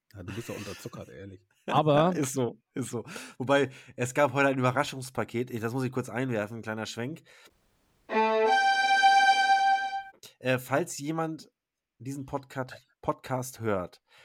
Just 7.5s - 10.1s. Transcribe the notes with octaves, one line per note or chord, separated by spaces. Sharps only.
A3
G5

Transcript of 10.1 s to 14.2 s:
Äh, falls jemand diesen Podcast, Podcast hört,